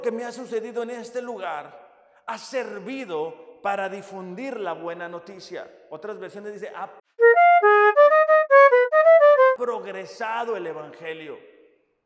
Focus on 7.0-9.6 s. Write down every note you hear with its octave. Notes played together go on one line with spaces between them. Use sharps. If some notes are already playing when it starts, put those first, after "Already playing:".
A#4
F5
G#4
D5
D#5
D#5
C#5
B4
D#5
E5
D5
C5